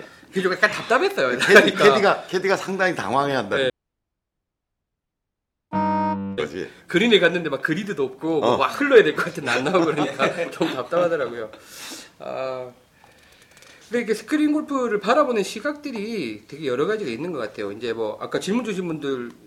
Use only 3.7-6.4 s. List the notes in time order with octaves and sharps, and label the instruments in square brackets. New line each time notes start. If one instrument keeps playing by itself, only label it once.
[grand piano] G2 [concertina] D#4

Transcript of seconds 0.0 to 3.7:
그게 좀 약간 답답했어요. 캐디, 그러니까. 캐디가 캐디가 상당히 당황해한다는 네.